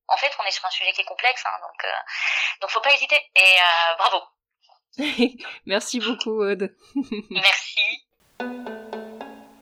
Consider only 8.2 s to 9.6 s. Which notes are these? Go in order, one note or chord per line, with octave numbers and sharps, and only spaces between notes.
B3
A3
A3
C#4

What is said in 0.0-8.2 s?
En fait, on est sur un sujet qui est complexe, hein, donc euh, donc faut pas hésiter et euh, bravo. Merci beaucoup Aude. Merci.